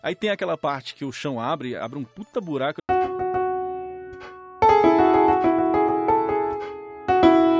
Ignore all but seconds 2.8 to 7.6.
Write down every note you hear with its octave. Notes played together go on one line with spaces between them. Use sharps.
F#4
F#4
F#4
F#4
A4
G#4
E4
F#4
G#4
F#4
E4
F#4
G#4
G#4
A4
G#4
F#4
E4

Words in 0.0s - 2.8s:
Aí tem aquela parte que o chão abre, abre um puta buraco.